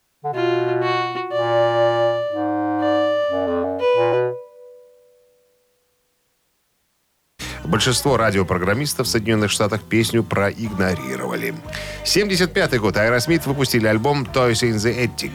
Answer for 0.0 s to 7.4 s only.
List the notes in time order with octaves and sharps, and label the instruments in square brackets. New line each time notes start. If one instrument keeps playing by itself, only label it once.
[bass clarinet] D3
[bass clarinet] B2 [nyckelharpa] F4
[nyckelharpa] F#4
[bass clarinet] A#2 [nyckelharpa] D5
[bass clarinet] G#2
[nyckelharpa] D5
[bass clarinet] F#2
F2
F#2
[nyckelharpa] B4
[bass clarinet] A#2
B2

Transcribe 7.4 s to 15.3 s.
Большинство радиопрограммистов в Соединенных Штатах песню проигнорировали. 75 год. Аэросмит выпустили альбом «Toys in the Attic».